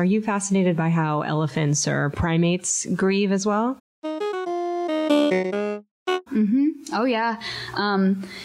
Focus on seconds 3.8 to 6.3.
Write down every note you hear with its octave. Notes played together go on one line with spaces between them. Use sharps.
D#4
G#4
F#4
F4
D#4
D4
F#3
F#3
G#3
F#4